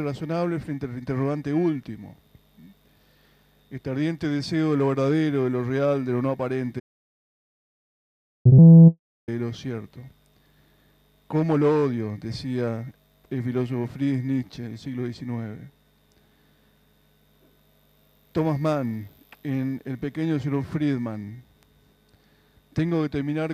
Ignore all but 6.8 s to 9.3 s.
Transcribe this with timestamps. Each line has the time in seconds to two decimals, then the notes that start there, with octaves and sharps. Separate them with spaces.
8.45 B2
8.52 C3
8.58 E3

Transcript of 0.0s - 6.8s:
irrazonables frente al interrogante último. Este ardiente deseo de lo verdadero, de lo real, de lo no aparente,